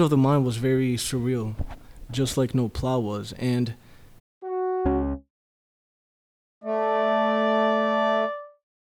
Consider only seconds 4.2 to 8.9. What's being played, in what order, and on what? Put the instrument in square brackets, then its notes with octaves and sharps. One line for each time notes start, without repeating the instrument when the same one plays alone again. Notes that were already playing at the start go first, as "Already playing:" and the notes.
[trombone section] F#4
[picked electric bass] C#2 C#4
[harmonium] A3 [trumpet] D5